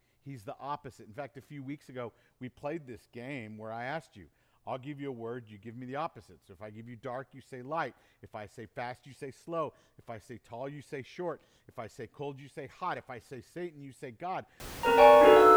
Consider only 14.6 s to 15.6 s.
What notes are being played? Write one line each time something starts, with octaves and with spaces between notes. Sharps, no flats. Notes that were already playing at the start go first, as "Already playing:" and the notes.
C4 A#4 B4 A#5
D5 G5 G#5 C#6
D4 D#4 F#4 A4 B4
F5 E6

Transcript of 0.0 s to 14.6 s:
He's the opposite. In fact, a few weeks ago, we played this game where I asked you, I'll give you a word, you give me the opposite. So if I give you dark, you say light. If I say fast, you say slow. If I say tall, you say short. If I say cold, you say hot. If I say Satan, you say God.